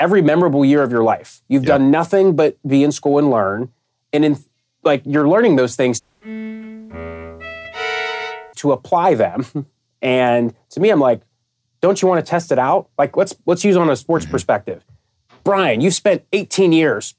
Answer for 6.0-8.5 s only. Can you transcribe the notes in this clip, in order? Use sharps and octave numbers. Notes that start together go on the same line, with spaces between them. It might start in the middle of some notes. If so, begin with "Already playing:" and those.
A3
E2
E5
A4 A#4 E5 F#5 A#5 B5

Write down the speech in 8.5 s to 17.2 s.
to apply them. And to me, I'm like, don't you want to test it out? Like let's let's use on a sports Mm-hmm. perspective. Brian, you've spent 18 years